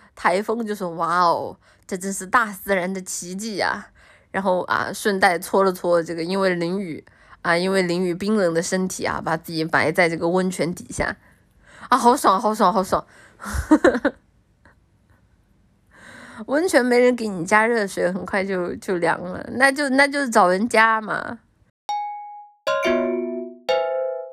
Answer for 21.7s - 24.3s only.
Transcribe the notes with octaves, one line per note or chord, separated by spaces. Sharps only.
G#5
C#5 D#5 C6 F6
B3 F4 F#4 E5 C#7 D7
B4 C5 E5 G#5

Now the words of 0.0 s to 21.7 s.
台风，就说哇哦，这真是大自然的奇迹呀。然后啊，顺带搓了搓这个因为淋雨啊，因为淋雨冰冷的身体啊，把自己埋在这个温泉底下啊，好爽，好爽，好爽。温泉没人给你加热水，很快就就凉了，那就那就是找人加嘛。